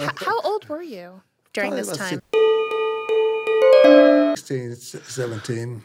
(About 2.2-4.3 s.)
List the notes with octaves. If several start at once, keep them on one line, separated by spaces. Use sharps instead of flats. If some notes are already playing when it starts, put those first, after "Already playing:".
A4
A4
A4
A4
C5
D5
D4 E5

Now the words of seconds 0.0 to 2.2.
How old were you? During Probably this about time?